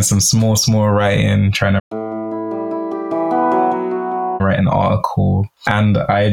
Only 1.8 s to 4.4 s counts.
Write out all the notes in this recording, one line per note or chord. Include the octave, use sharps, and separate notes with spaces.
A2
A2
E4
G3
E4
G4
E3
B3
F#3
F#3
F#4
F#4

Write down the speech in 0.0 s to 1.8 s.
some small, small writing. Trying to